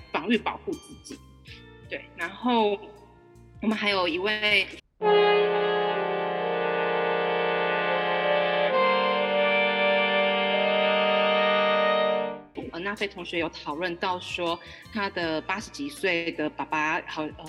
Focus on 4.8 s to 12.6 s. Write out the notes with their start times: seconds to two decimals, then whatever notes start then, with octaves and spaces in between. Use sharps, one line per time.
5.03 D3 F3 G#3 G#4
5.49 G#4
5.94 G4
6.40 A#4
7.78 C5
8.24 D5
8.69 D3 G3 A#3 C5
9.15 D5
10.53 D#5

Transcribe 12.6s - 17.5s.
呃，娜菲同学有讨论到说，他的八十几岁的爸爸好呃